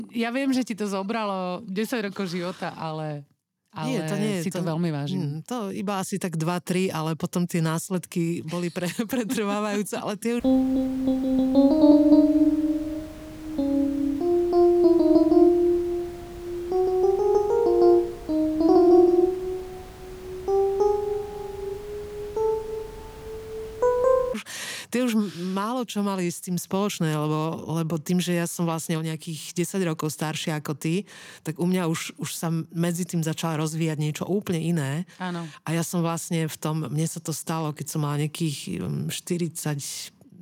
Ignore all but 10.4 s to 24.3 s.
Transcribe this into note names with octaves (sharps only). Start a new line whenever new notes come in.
C4
C4
C4
C4
C4
C#4
D#4
D4
D#4
D#4
C#4
F4
F4
E4
D#4
E4
F4
F#4
F#4
G4
G#4
G#4
A#4
F4
F4
D#4
E4
F#4
F4
F#4
F#4
G4
G#4
A4
B4
C5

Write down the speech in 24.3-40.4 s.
už, tie už málo čo mali s tým spoločné, lebo, lebo tým, že ja som vlastne o nejakých 10 rokov staršia ako ty, tak u mňa už, už sa medzi tým začala rozvíjať niečo úplne iné. Áno. A ja som vlastne v tom, mne sa to stalo, keď som mala nejakých 40